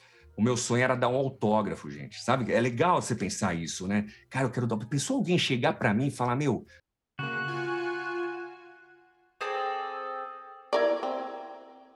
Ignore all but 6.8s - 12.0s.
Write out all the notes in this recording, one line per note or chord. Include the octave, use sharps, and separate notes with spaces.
C#3 A#3 F#4 F#6
F4 G#5
C4 G#4 A4 D5
E4 A#4 D5
C4